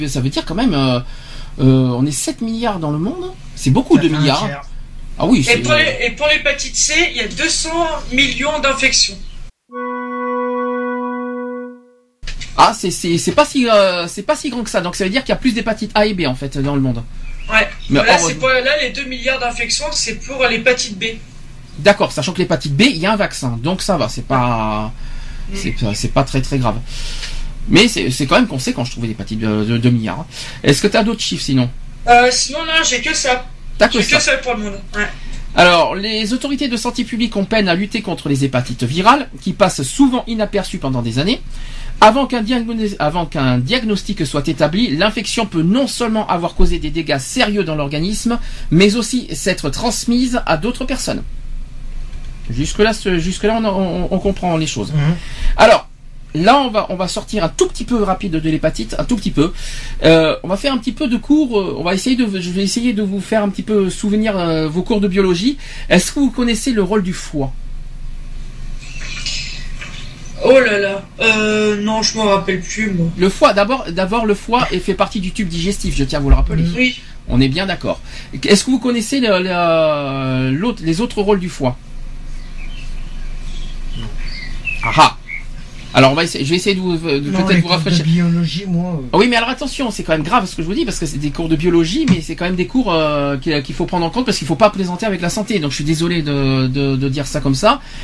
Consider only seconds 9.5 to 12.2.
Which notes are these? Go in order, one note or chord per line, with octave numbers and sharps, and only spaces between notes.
B3 B4 C#6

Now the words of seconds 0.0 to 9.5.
ça veut dire quand même, euh, euh, on est 7 milliards dans le monde C'est beaucoup, Ça 2 fait un milliards. Ah oui, Et c'est... pour les- et pour l'hépatite C, il y a 200 millions d'infections.